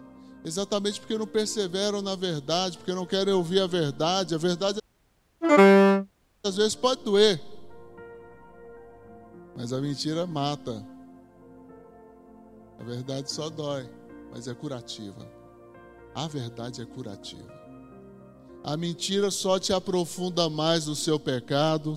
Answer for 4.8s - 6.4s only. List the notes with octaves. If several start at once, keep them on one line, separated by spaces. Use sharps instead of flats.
E4
D4
G3